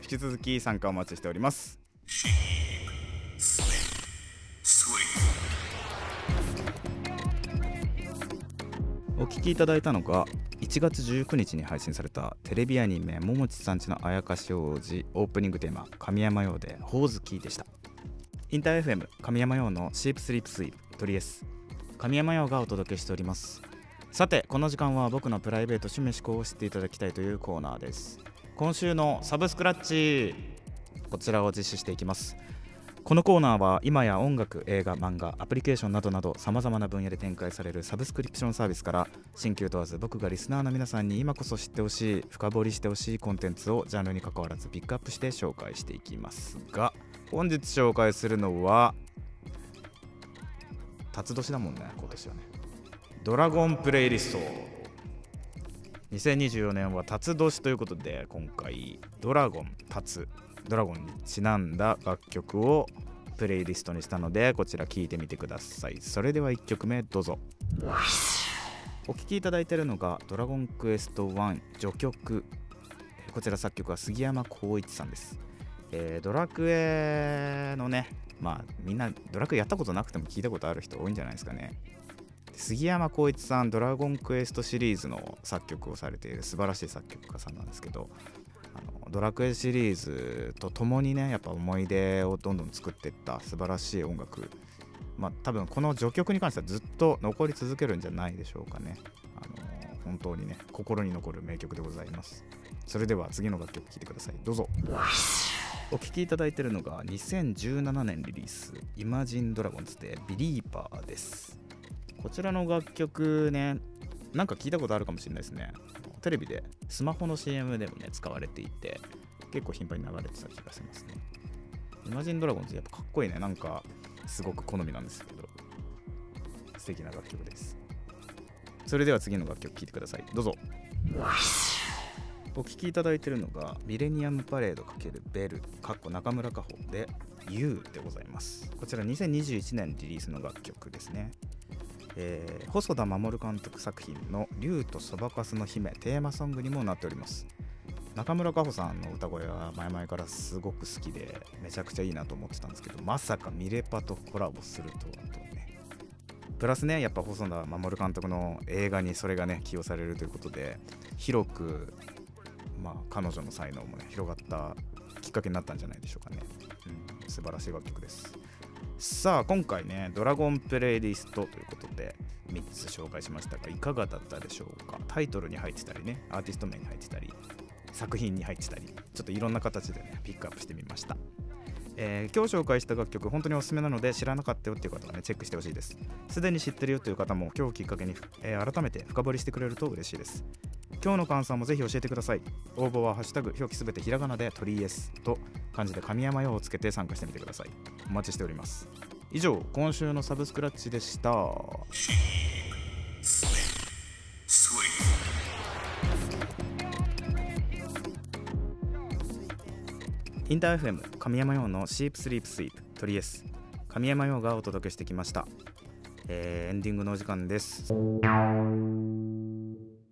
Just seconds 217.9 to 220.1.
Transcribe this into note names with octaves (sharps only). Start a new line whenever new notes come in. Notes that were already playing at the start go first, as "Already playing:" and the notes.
Already playing: A2
A2